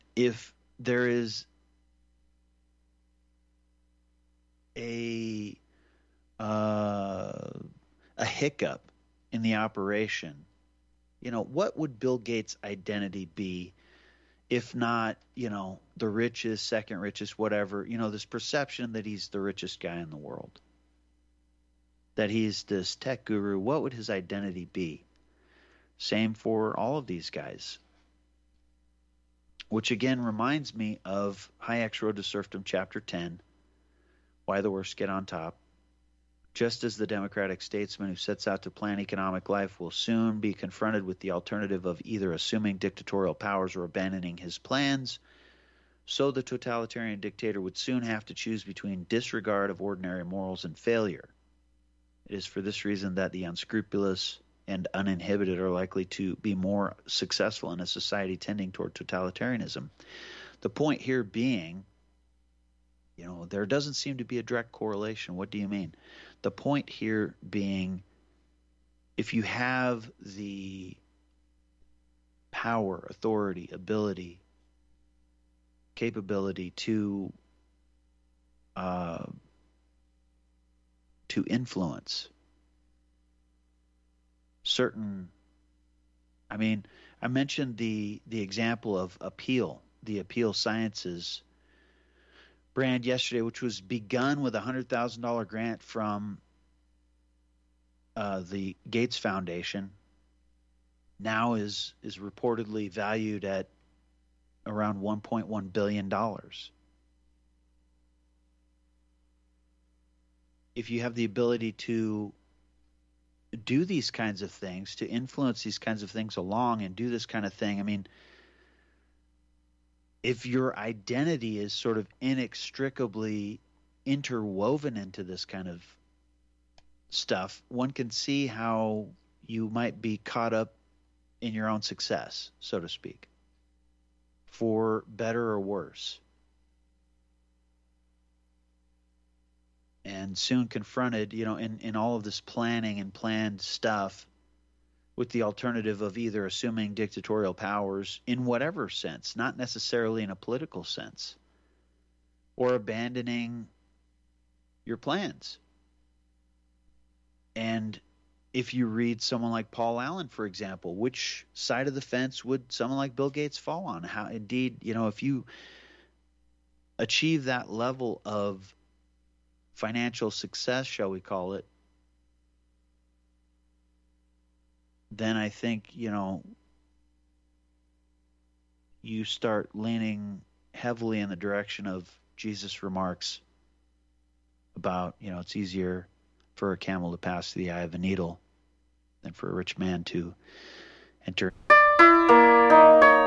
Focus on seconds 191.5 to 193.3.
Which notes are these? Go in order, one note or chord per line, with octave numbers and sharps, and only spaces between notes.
D5
E4
A#3
D#4
C#5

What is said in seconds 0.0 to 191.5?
If there is a uh, a hiccup in the operation, you know, what would Bill Gates' identity be if not, you know, the richest, second richest, whatever, you know, this perception that he's the richest guy in the world, that he's this tech guru, what would his identity be? Same for all of these guys. Which again reminds me of Hayek's Road to Serfdom, Chapter 10 Why the Worst Get on Top. Just as the democratic statesman who sets out to plan economic life will soon be confronted with the alternative of either assuming dictatorial powers or abandoning his plans, so the totalitarian dictator would soon have to choose between disregard of ordinary morals and failure. It is for this reason that the unscrupulous, and uninhibited are likely to be more successful in a society tending toward totalitarianism. The point here being, you know, there doesn't seem to be a direct correlation. What do you mean? The point here being, if you have the power, authority, ability, capability to uh, to influence certain I mean, I mentioned the the example of Apeel, the Apeel Sciences brand yesterday, which was begun with a hundred thousand dollar grant from uh, the Gates Foundation. Now is is reportedly valued at around 1.1 billion dollars. If you have the ability to do these kinds of things, to influence these kinds of things along and do this kind of thing. I mean, if your identity is sort of inextricably interwoven into this kind of stuff, one can see how you might be caught up in your own success, so to speak, for better or worse. And soon confronted, you know, in, in all of this planning and planned stuff with the alternative of either assuming dictatorial powers in whatever sense, not necessarily in a political sense, or abandoning your plans. And if you read someone like Paul Allen, for example, which side of the fence would someone like Bill Gates fall on? How indeed, you know, if you achieve that level of financial success, shall we call it, then I think, you know, you start leaning heavily in the direction of Jesus' remarks about, you know, it's easier for a camel to pass through the eye of a needle than for a rich man to enter